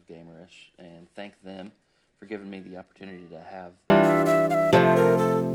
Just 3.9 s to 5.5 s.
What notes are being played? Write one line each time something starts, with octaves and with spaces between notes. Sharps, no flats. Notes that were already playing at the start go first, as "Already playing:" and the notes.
Already playing: E3 G3 D4 F4
E5
E5
F5
E5
C3 F3 A3 C5 D5
A#4
A4